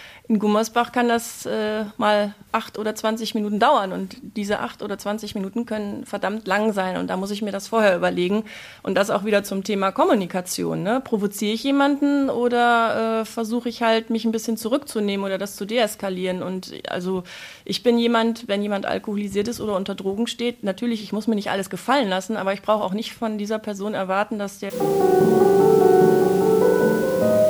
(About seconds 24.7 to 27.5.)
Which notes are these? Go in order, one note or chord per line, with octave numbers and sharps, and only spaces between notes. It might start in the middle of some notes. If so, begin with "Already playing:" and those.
Already playing: D#3 F#3 A3 B4 C5
D#3 G4
F#4
F#3 A3 F#4
G4
D#3 A4
F#4
F#3 A3
G4
D#3 A4
B4
F#3 A3 B4
C5
A2 D#5